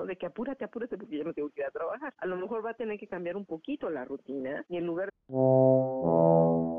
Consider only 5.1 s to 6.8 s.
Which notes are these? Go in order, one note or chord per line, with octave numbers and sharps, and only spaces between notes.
C3
E2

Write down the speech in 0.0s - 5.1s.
De que apúrate, apúrate porque ya me tengo que ir a trabajar. A lo mejor va a tener que cambiar un poquito la rutina y en lugar